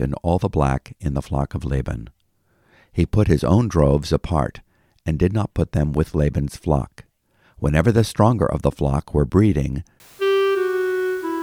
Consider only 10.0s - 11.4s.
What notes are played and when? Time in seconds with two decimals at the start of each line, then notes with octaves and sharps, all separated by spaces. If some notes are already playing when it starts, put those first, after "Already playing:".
10.21 G4
10.56 F#4
11.24 E4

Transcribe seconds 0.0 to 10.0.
and all the black in the flock of Laban. He put his own droves apart, and did not put them with Laban's flock. Whenever the stronger of the flock were breeding,